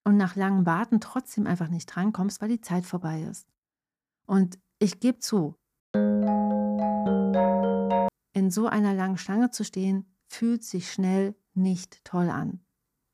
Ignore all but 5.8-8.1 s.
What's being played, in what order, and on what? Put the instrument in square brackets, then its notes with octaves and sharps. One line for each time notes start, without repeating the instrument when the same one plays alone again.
[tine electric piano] G#3 [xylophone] C5
[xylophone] E5
G#5
C5
E5 G#5
[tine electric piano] G3 [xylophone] A#4
[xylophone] C#5 F5 A#5
A#4
C#5 F5 A#5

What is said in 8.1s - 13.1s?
in so einer langen Schlange zu stehen, fühlt sich schnell nicht toll an.